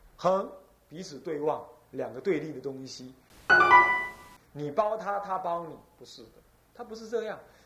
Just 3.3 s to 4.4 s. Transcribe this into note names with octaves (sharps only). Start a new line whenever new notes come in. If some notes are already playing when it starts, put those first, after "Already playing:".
F#6
D6
B5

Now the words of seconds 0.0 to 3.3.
横彼此对望，两个对立的东西，